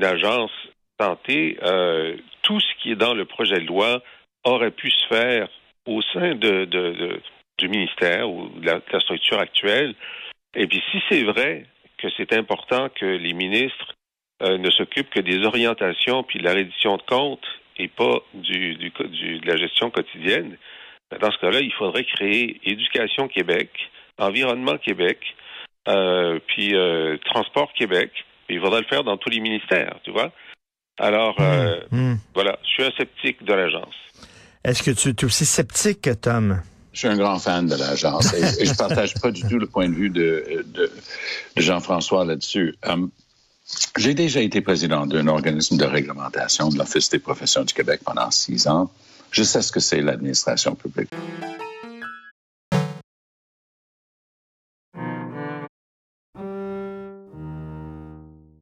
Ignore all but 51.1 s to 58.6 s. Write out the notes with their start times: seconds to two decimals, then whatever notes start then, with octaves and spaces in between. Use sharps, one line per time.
51.12 E3 F3 G3
51.41 E4 A4 E5 F#5 G5
51.59 A4 A#5 D#7
51.83 A#3
52.02 E6 F#6 G#6
52.72 D3 E3 F#3
54.96 B2 D#3 F3
55.32 D3 E3
56.36 G3
57.30 D#2 D#3